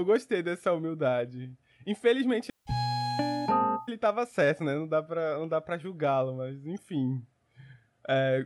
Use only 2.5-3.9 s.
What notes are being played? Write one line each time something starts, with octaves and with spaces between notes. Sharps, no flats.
B2 G#5
D4
G#3 A#3 C4 A5 D#6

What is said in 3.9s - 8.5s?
ele tava certo, né? Não dá pra, não dá pra julgá-lo, mas enfim. É,